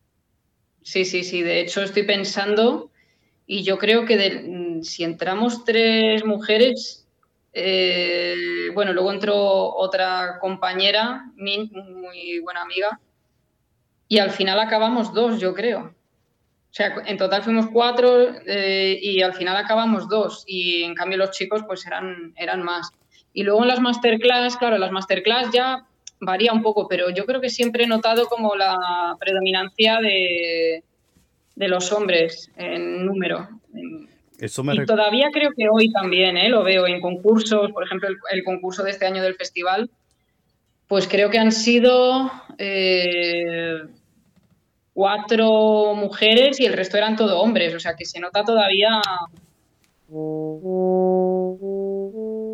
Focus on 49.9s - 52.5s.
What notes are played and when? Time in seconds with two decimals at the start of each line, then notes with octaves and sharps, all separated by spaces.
50.11 D#3
50.61 F#3
51.62 G3
52.12 A3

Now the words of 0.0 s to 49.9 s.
Sí, sí, sí. De hecho, estoy pensando y yo creo que si entramos tres mujeres, eh, bueno, luego entró otra compañera, mi muy buena amiga, y al final acabamos dos, yo creo. O sea, en total fuimos cuatro eh, y al final acabamos dos. Y en cambio los chicos pues eran, eran más. Y luego en las masterclass, claro, las masterclass ya varía un poco, pero yo creo que siempre he notado como la predominancia de, de los hombres en número. Eso y todavía creo que hoy también ¿eh? lo veo en concursos, por ejemplo, el, concurso de este año del festival, pues creo que han sido eh, cuatro mujeres y el resto eran todo hombres, o sea que se nota todavía,